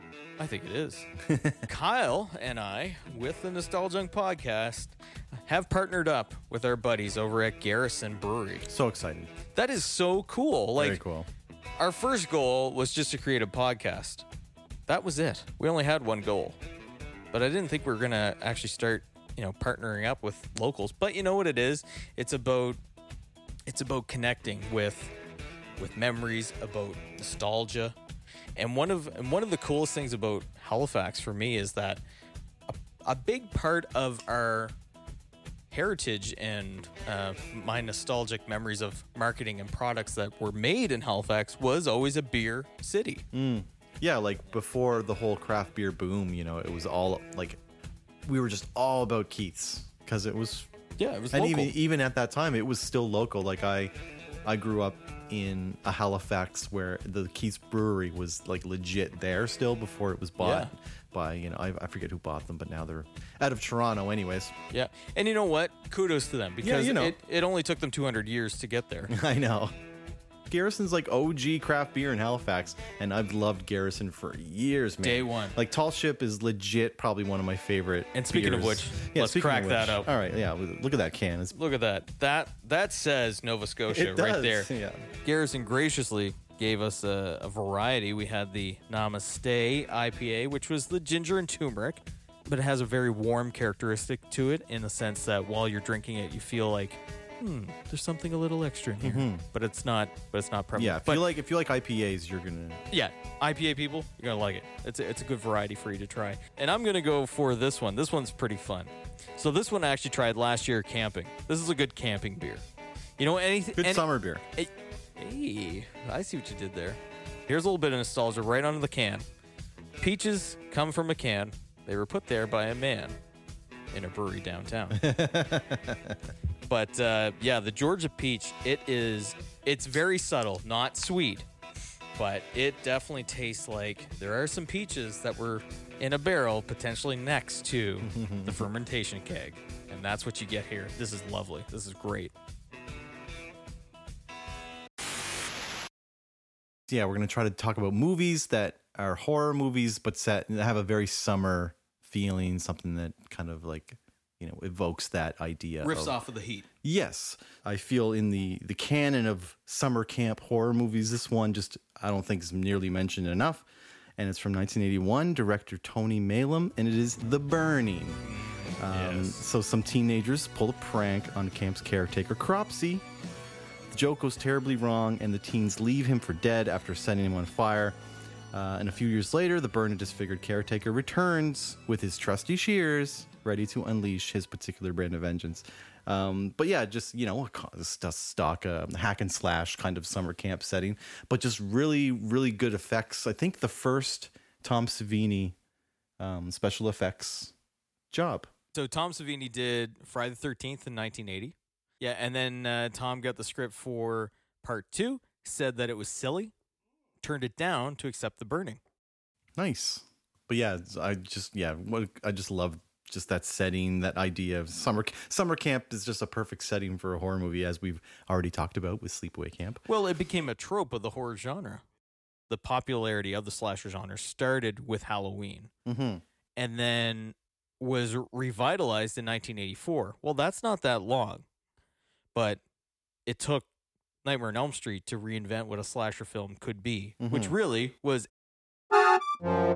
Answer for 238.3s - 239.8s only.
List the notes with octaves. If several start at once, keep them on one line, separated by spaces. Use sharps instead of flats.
F#4 G#4 A5 D#6 F6
D6
F#2 F3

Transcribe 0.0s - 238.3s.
I think it is. Kyle and I, with the Nostalgia podcast, have partnered up with our buddies over at Garrison Brewery. So excited. That is so cool. Like Very cool. our first goal was just to create a podcast. That was it. We only had one goal. But I didn't think we were going to actually start, you know, partnering up with locals. But you know what it is? It's about it's about connecting with with memories, about nostalgia. And one of and one of the coolest things about Halifax for me is that a, a big part of our heritage and uh, my nostalgic memories of marketing and products that were made in Halifax was always a beer city. Yeah, like before the whole craft beer boom, you know, it was all like we were just all about Keith's because it was Yeah, it was and local. even even at that time it was still local. Like I I grew up in a Halifax where the Keith's brewery was like legit there still before it was bought Yeah. by, you know, I, I forget who bought them, but now they're out of Toronto anyways. yeah, and you know what? Kudos to them because you know. it, it only took them 200 years to get there. I know. Garrison's like OG craft beer in Halifax, and I've loved Garrison for years, man. Day one. Like Tall Ship is legit, probably one of my favorite. And speaking of beers. which, let's crack of that up. All right, yeah. Look at that can. It's Look at that. That that says Nova Scotia right there. yeah. Garrison graciously gave us a, a variety. We had the Namaste IPA, which was the ginger and turmeric, but it has a very warm characteristic to it in the sense that while you're drinking it, you feel like, hmm, there's something a little extra in here. But it's not. But it's not prevalent. yeah. If but you like, if you like IPAs, you're gonna. yeah, IPA people, you're gonna like it. It's a, it's a good variety for you to try. And I'm gonna go for this one. This one's pretty fun. So this one I actually tried last year camping. This is a good camping beer. You know anything? Good any- summer beer. Hey, hey, I see what you did there. Here's a little bit of nostalgia right onto the can. Peaches come from a can. They were put there by a man in a brewery downtown. but uh, yeah, the Georgia peach, it is it's very subtle, not sweet, but it definitely tastes like there are some peaches that were in a barrel potentially next to the fermentation keg. And that's what you get here. This is lovely. This is great. Yeah, we're gonna try to talk about movies that are horror movies, but set have a very summer feeling, something that kind of like you know evokes that idea. Riffs of, off of the heat. Yes, I feel in the the canon of summer camp horror movies, this one just I don't think is nearly mentioned enough, and it's from 1981, director Tony Maylam, and it is The Burning. Um, So some teenagers pull a prank on camp's caretaker Cropsy. The joke goes terribly wrong, and the teens leave him for dead after setting him on fire. Uh, and a few years later, the burned and disfigured caretaker returns with his trusty shears, ready to unleash his particular brand of vengeance. Um, but yeah, just you know, a stock hack and slash kind of summer camp setting, but just really, really good effects. I think the first Tom Savini um, special effects job. So Tom Savini did Friday the Thirteenth in 1980. Yeah, and then uh, Tom got the script for part two. Said that it was silly, turned it down to accept the burning. Nice. But yeah, I just yeah, what I just love just that setting, that idea of summer summer camp is just a perfect setting for a horror movie, as we've already talked about with Sleepaway Camp. Well, it became a trope of the horror genre. The popularity of the slasher genre started with Halloween, Mm-hmm. and then was revitalized in 1984. Well, that's not that long, but it took Nightmare on Elm Street to reinvent what a slasher film could be, which Mhm. really was